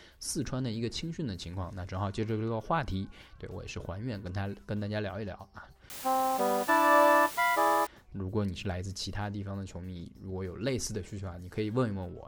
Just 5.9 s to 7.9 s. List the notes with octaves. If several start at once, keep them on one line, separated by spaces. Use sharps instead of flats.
C4
G3 B3
D4 E4 D5 A5
F5 B5
E4 G#4 D5